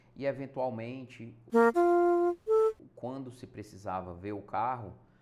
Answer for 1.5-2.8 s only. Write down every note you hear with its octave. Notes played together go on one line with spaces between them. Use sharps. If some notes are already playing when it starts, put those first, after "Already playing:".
A#3
F4
A4